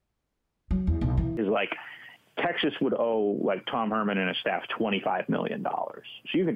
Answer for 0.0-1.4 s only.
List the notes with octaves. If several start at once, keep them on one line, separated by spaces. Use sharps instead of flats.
F#3
E2
B1
E3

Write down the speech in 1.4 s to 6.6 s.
is like Texas would owe like Tom Herman and his staff twenty five million dollars. So you can